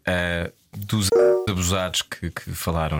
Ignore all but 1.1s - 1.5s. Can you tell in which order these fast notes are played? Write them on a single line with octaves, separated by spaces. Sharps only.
A#4 F#4 D5